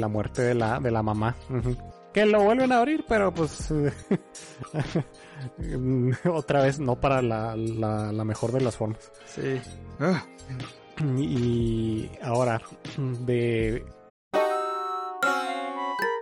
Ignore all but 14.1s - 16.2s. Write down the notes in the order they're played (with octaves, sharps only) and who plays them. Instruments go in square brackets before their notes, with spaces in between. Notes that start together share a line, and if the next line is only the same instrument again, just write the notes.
[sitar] D#4 F#4 [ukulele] G4 D#5 [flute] A4
[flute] E6
[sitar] C4 C#4 F#4 [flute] E6 [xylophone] F6
[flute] F5
B5
[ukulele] G#4 A#4 [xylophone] G6 A6